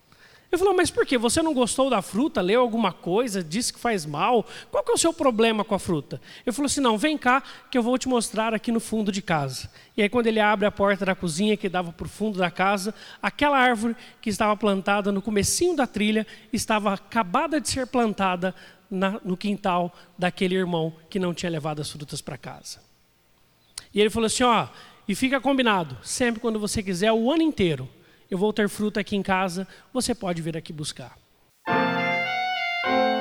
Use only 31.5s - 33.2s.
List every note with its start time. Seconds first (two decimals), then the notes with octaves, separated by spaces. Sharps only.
31.67 C3 F3 A#3 F4 C5 A5
31.97 F5
32.25 F#5
32.55 F5
32.83 A3 C4 F#4 C5 F#5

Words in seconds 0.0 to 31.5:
Ele falou, mas por quê? Você não gostou da fruta, leu alguma coisa, disse que faz mal? Qual que é o seu problema com a fruta? Ele falou assim, não, vem cá que eu vou te mostrar aqui no fundo de casa. E aí quando ele abre a porta da cozinha que dava para o fundo da casa, aquela árvore que estava plantada no comecinho da trilha estava acabada de ser plantada na, no quintal daquele irmão que não tinha levado as frutas para casa. E ele falou assim, ó, e fica combinado, sempre quando você quiser, o ano inteiro, eu vou ter fruta aqui em casa, você pode vir aqui buscar.